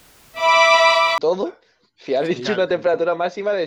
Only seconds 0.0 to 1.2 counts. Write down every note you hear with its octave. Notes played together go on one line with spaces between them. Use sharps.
E5 B5 D6